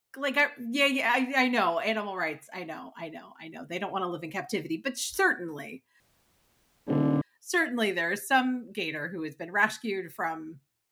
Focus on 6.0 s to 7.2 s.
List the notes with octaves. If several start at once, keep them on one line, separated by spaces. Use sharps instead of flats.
D#1 D3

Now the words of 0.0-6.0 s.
like I, yeah yeah I, I know animal rights i know i know i know they don't want to live in captivity but certainly